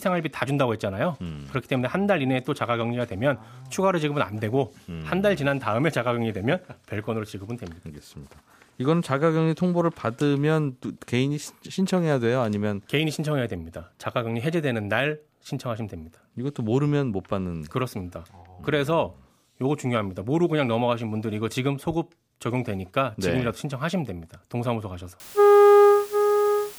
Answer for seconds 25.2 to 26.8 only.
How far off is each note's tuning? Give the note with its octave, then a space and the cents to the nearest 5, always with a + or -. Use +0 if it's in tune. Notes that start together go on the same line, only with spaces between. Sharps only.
G#4 -25
G#4 -5